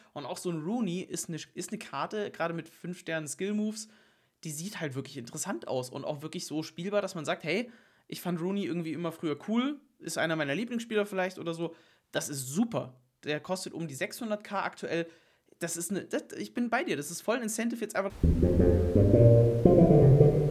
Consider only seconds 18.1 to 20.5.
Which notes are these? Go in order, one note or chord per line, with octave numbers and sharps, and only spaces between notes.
E2
F2
F2
G2
A#2
F3
E3
D3
C3
D3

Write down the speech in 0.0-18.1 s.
Und auch so ein Rooney ist eine, ist eine Karte, gerade mit 5 Sternen Skill-Moves, die sieht halt wirklich interessant aus und auch wirklich so spielbar, dass man sagt, hey, ich fand Rooney irgendwie immer früher cool, ist einer meiner Lieblingsspieler vielleicht oder so. Das ist super. Der kostet um die 600k aktuell das ist eine, das, ich bin bei dir, das ist voll ein Incentive, jetzt einfach